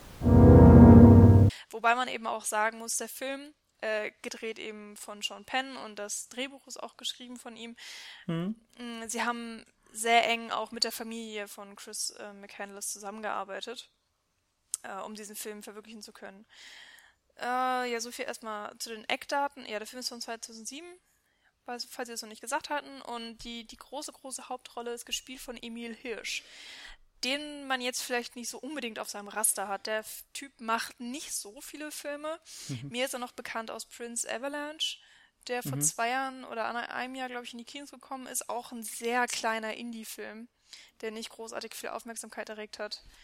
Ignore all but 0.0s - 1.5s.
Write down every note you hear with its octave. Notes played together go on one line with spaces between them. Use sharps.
A#1 E2 G2 C3 A#3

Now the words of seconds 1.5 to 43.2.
Wobei man eben auch sagen muss, der Film, äh, gedreht eben von Sean Penn und das Drehbuch ist auch geschrieben von ihm. Mhm. Sie haben sehr eng auch mit der Familie von Chris äh, McCandless zusammengearbeitet, äh, um diesen Film verwirklichen zu können. Äh, ja, so viel erstmal zu den Eckdaten. Ja, der Film ist von 2007, falls Sie es noch nicht gesagt hatten. Und die, die große, große Hauptrolle ist gespielt von Emil Hirsch den man jetzt vielleicht nicht so unbedingt auf seinem Raster hat. Der Typ macht nicht so viele Filme. Mhm. Mir ist er noch bekannt aus Prince Avalanche der vor mhm. zwei Jahren oder einem Jahr, glaube ich, in die Kinos gekommen ist, auch ein sehr kleiner Indie-Film, der nicht großartig viel Aufmerksamkeit erregt hat.